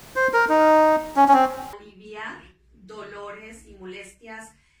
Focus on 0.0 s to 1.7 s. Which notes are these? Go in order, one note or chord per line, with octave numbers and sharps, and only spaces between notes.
C5
A#4
D#4
C#4
C#4
C4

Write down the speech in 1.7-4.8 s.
aliviar dolores y molestias